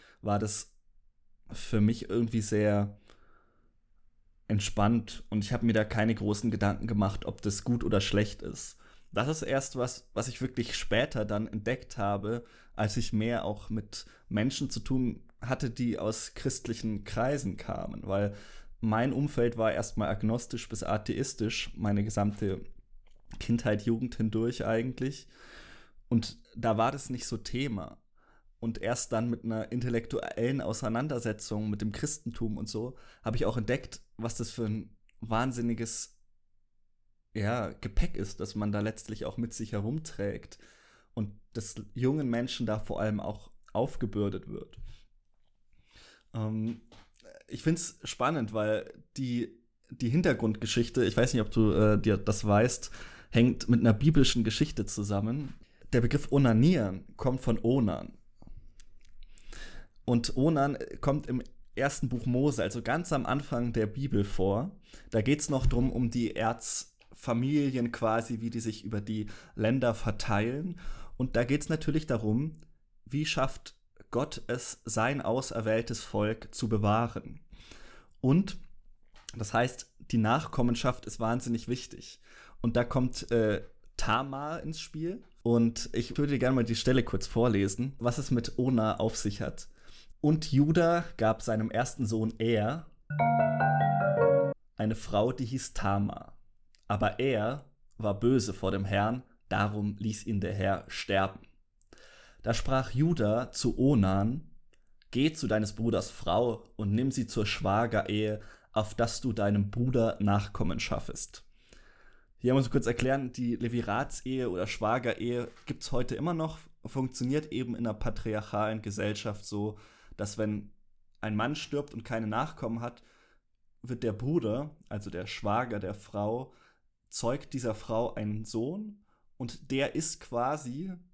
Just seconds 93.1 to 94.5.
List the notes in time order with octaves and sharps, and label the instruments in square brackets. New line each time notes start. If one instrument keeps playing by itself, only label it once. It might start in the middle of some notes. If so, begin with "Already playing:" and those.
Already playing: [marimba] D3
[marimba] A#3 [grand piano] F5
[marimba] D3 [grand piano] E5
[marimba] D3 [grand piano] G5
[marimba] G3 [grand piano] F5
[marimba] C#3 [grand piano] D5
[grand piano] A#4
[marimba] C#4 [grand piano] C#5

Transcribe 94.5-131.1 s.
eine Frau, die hieß Tamar. Aber er war böse vor dem Herrn, darum ließ ihn der Herr sterben. Da sprach Judah zu Onan, Geh zu deines Bruders Frau und nimm sie zur Schwagerehe, auf dass du deinem Bruder Nachkommen schaffest. Hier muss ich kurz erklären, die Leviratsehe oder Schwagerehe gibt es heute immer noch, funktioniert eben in einer patriarchalen Gesellschaft so, dass wenn ein Mann stirbt und keine Nachkommen hat, wird der Bruder, also der Schwager der Frau, zeugt dieser Frau einen Sohn und der ist quasi